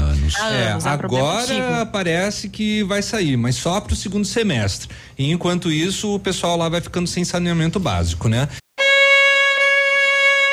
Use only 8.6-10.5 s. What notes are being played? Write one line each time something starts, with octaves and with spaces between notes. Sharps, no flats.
C#5
C#5